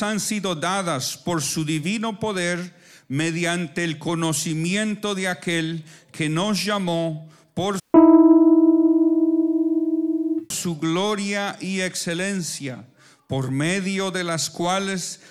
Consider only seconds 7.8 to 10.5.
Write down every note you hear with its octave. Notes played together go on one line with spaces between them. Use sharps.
D#4 E4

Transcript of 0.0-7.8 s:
han sido dadas por su divino poder mediante el conocimiento de aquel que nos llamó por